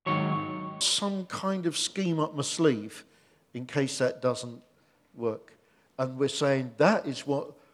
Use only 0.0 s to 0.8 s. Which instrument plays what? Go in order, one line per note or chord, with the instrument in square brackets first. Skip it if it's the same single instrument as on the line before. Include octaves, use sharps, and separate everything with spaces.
[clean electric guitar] G#2 D#3 F#3 C#5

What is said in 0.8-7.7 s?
some kind of scheme up my sleeve in case that doesn't work. And we're saying that is what